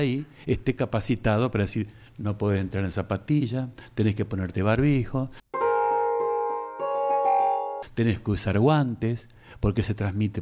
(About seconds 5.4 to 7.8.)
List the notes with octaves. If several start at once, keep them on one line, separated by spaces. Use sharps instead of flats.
C5
G#3 A#4
D#4
G#3 C5
D#4
G#3 C#5
F5
D#4 G#5
G5
G#3 F5